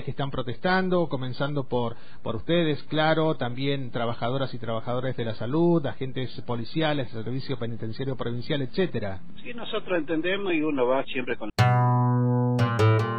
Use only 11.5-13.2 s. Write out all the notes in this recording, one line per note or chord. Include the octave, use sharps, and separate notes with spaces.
B2
A#2
A2
A#2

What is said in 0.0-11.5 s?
que están protestando, comenzando por, por ustedes, claro, también trabajadoras y trabajadores de la salud, agentes policiales, servicio penitenciario provincial, etcétera? Sí, nosotros entendemos y uno va siempre con